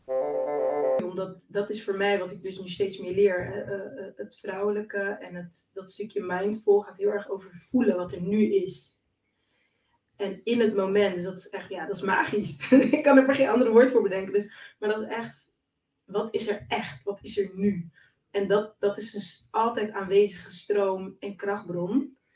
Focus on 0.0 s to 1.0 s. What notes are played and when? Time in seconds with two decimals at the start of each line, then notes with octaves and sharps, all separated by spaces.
0.09 C3
0.21 D3
0.34 C3
0.46 D3
0.58 C3
0.69 D3
0.83 C3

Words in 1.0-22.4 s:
Omdat dat is voor mij wat ik dus nu steeds meer leer. Uh, het vrouwelijke en het, dat stukje mindful gaat heel erg over voelen wat er nu is. En in het moment, dus dat is echt, ja, dat is magisch. ik kan er geen andere woord voor bedenken. Dus, maar dat is echt, wat is er echt? Wat is er nu? En dat, dat is dus altijd aanwezige stroom en krachtbron.